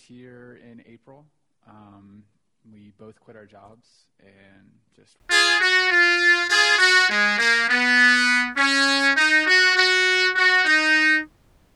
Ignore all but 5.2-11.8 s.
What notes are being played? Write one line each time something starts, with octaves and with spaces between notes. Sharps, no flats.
F4 G#4
F#4
F4
F4 G#4
F#4
G#3
A#3
B3
C#4
D#4
F#4
F#4
F#4
D#4